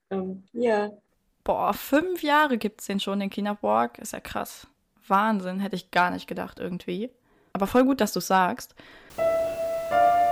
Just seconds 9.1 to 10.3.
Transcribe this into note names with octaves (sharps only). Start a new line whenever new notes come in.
E5
D5 F5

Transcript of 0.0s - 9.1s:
Ähm, ja. Boah, fünf Jahre gibt es den schon, den Cleanup Walk. Ist ja krass. Wahnsinn, hätte ich gar nicht gedacht irgendwie. Aber voll gut, dass du sagst,